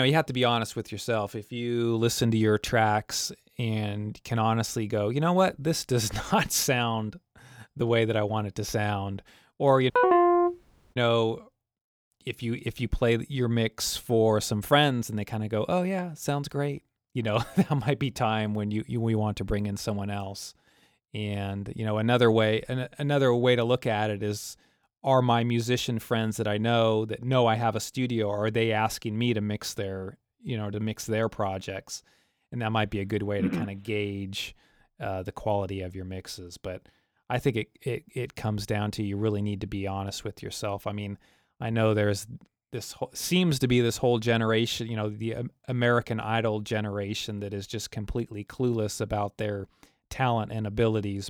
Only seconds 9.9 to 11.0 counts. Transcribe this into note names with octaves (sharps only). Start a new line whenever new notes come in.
B4
F#4
F4